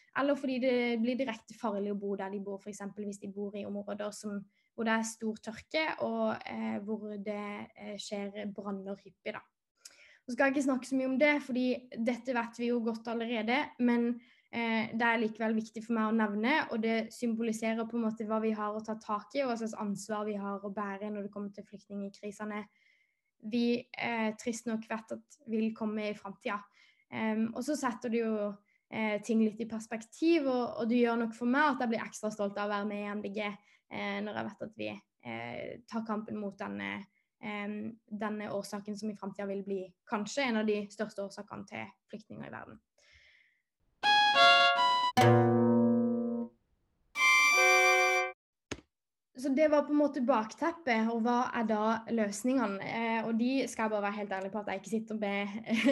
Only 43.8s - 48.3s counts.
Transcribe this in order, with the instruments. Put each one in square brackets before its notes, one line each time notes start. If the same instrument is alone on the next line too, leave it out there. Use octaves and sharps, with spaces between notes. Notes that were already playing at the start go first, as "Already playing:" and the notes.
[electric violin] G#5
C#5 F5
B5
[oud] A#2 B3
[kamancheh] C6 [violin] D6
[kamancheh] F#4 C5